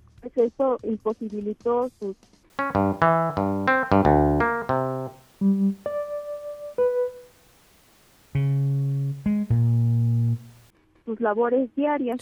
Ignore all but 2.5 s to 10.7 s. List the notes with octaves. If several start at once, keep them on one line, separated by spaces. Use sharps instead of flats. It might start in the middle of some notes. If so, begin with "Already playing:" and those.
C#4
G2
E3
G2
C4
G2
D2
A#3
C3
G3
D5
B4
C#3
G#3
A#2